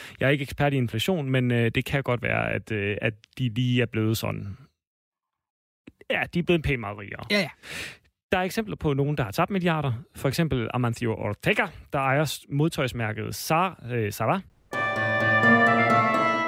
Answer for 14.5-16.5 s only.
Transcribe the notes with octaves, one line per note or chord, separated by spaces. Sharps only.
A2 D5
A2
A2
A#3
A#2 E5
F5
A3 E5
E4